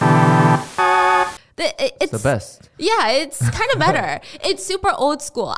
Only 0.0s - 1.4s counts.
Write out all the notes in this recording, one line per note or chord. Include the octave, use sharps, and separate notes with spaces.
B2 D3 E3 G4 A4
F#4 C#5 G#5 A5 D#6